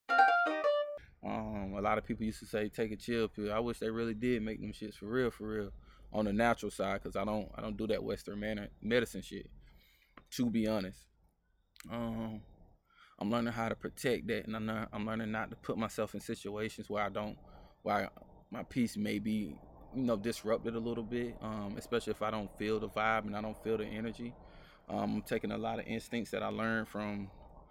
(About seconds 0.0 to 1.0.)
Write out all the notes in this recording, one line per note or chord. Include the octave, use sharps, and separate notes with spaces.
C4 F5
G5
F5
D#4 G4 D#5
D5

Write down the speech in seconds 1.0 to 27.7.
Um, a lot of people used to say take a chill pill. I wish they really did make them shits for real for real on the natural side because i don't i don't do that western man- medicine shit to be honest. Um, i'm learning how to protect that and I'm, not, I'm learning not to put myself in situations where i don't where I, my peace may be you know disrupted a little bit, um, especially if I don't feel the vibe and I don't feel the energy. Um, I'm taking a lot of instincts that I learned from